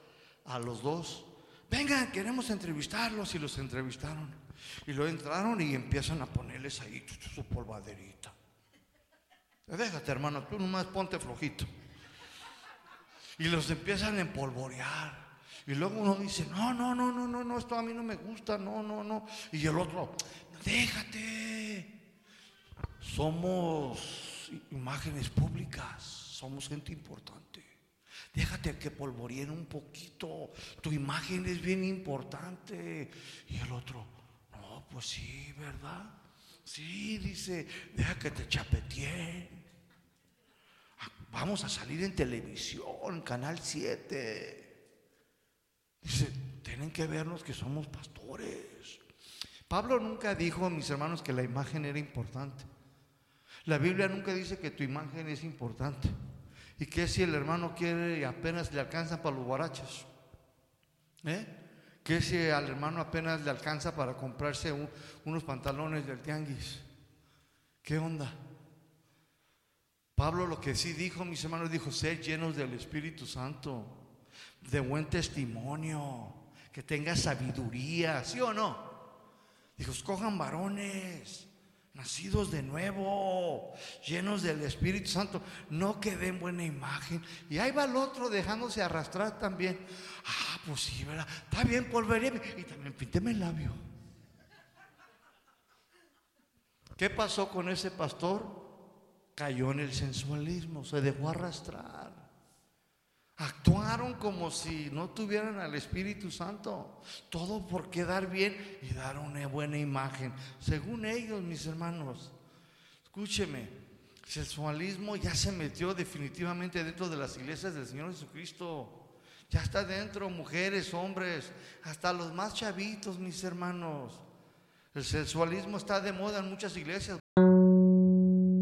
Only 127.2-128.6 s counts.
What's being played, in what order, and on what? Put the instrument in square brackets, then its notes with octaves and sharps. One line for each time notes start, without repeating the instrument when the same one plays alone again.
[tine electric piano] F#3